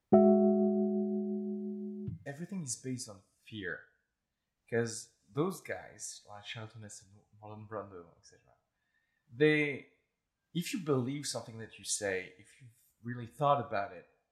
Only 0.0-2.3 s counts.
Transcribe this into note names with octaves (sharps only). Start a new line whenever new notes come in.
G#3 F#4 E5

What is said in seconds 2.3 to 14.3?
Everything is based on fear, because those guys like Charlton Heston, Marlon Brando, etc. They, if you believe something that you say, if you've really thought about it,